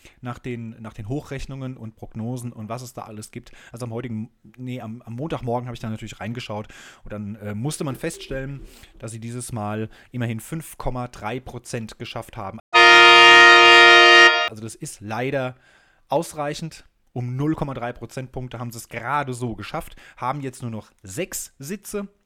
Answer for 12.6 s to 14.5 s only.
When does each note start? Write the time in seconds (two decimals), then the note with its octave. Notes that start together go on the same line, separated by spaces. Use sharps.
12.74 F4 A#4 D#5 A#5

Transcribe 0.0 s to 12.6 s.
nach den, nach den Hochrechnungen und Prognosen und was es da alles gibt. Also am heutigen, nee, am, am Montagmorgen habe ich da natürlich reingeschaut und dann äh, musste man feststellen, dass sie dieses Mal immerhin 5,3 Prozent geschafft haben.